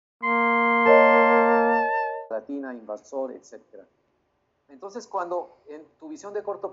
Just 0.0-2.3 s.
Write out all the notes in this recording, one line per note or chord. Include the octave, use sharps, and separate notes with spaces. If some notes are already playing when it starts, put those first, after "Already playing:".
A#3 C6
A#4 C#5 D#5 A5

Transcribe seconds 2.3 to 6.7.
Latina, invasor, etc. Entonces, cuando en tu visión de corto